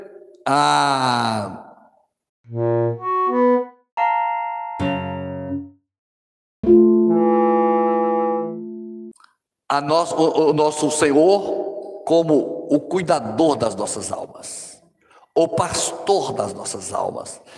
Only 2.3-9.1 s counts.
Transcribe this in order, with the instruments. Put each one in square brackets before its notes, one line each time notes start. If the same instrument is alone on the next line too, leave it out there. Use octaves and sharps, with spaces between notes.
[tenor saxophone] A#2
F#4
B3
[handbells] F5 A5 A#5
[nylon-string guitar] F#2 C#3
[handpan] A3 F4
[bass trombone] E3